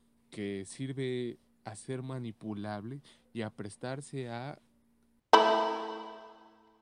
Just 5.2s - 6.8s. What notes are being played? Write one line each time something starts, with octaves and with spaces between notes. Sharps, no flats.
A3 E4 B5